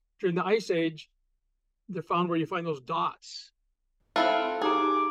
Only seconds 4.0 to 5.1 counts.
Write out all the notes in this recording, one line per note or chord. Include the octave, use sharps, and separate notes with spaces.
C4 E4 F4 A4 F5 F#6
D#4 G4 G#4 A#5 D6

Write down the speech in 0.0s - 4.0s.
during the Ice Age, they're found where you find those dots.